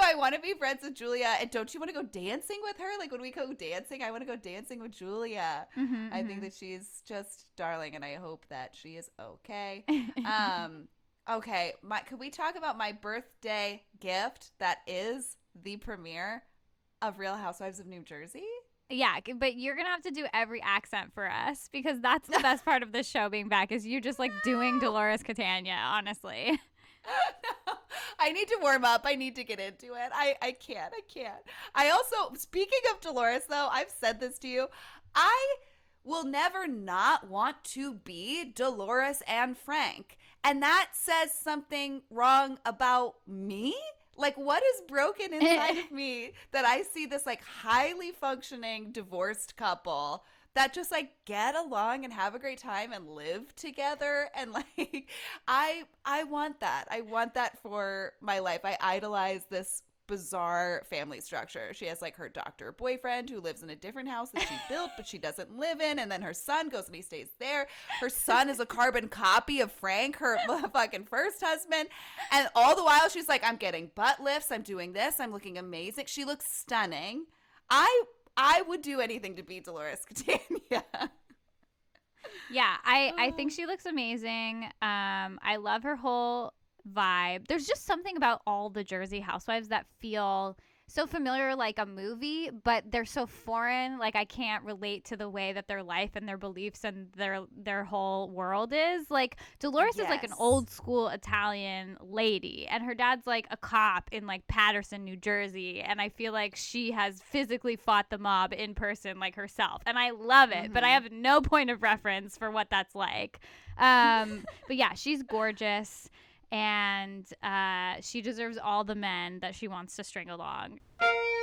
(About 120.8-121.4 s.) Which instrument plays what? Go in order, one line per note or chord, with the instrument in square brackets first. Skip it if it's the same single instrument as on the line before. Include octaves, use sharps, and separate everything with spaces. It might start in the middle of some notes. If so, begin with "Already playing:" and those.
[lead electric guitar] A#4 [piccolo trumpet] F5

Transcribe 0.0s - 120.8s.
I want to be friends with Julia. And don't you want to go dancing with her? Like when we go dancing, I want to go dancing with Julia. Mhm, I think mhm. that she's just darling and I hope that she is okay. um, okay. My, could we talk about my birthday gift that is the premiere of Real Housewives of New Jersey? Yeah, but you're gonna have to do every accent for us because that's the best part of this show being back is you just like doing Dolores Catania. Honestly, I need to warm up. I need to get into it. I, I can't. I can't. I also, speaking of Dolores, though, I've said this to you. I will never not want to be Dolores and Frank. And that says something wrong about me. Like, what is broken inside of me that I see this like highly functioning divorced couple that just like get along and have a great time and live together and like I I want that. I want that for my life. I idolize this bizarre family structure. She has like her doctor boyfriend who lives in a different house that she built but she doesn't live in and then her son goes and he stays there. Her son is a carbon copy of Frank, her fucking first husband. And all the while she's like I'm getting butt lifts, I'm doing this, I'm looking amazing. She looks stunning. I I would do anything to be Dolores Catania. yeah, I I think she looks amazing. Um, I love her whole vibe. There's just something about all the Jersey housewives that feel so familiar like a movie, but they're so foreign. Like I can't relate to the way that their life and their beliefs and their their whole world is. Like Dolores is like an old school Italian lady, and her dad's like a cop in like Paterson, New Jersey, and I feel like she has physically fought the mob in person like herself, and I love it. But I have no point of reference for what that's like. Um, but yeah, she's gorgeous and uh, she deserves all the men that she wants to string along.